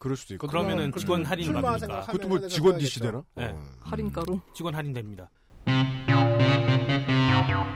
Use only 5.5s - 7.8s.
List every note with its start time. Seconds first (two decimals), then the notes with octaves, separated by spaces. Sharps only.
5.68 C3
6.08 A#2 C#3
6.40 C3
6.48 C#3
6.68 C3
6.89 C#3
7.09 C3
7.28 G#2
7.49 G2